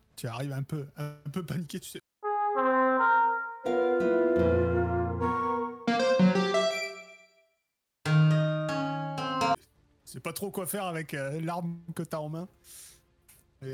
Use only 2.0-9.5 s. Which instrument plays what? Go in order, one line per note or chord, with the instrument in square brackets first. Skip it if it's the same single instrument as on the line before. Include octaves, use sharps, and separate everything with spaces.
[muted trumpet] G#4
C4
A#4
[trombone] B3 [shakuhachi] F4 [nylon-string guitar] A#4 C#5 F5 [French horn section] B4
[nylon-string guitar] A#3 B3 [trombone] E4
[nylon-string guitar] F2 A#2
[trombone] A#3
[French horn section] B3 [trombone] A#4 [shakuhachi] C#6
[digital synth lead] A#3
C5
F#3
G4
E5
D7
[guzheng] D#3
D#5
C#4
C4
A#3